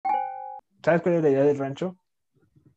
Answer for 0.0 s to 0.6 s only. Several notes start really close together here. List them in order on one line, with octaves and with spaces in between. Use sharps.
G5 G#5 C5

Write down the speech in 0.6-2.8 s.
¿Sabes cuál es la idea del rancho?